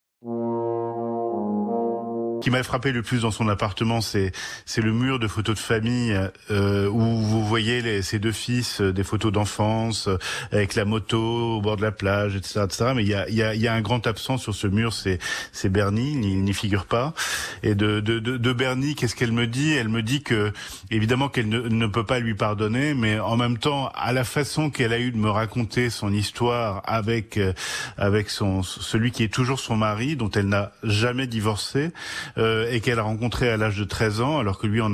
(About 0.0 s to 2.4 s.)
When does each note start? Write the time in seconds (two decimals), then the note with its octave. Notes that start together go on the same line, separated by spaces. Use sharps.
0.23 A#2
0.93 A#2
1.29 G#2
1.64 A#2
1.98 A#2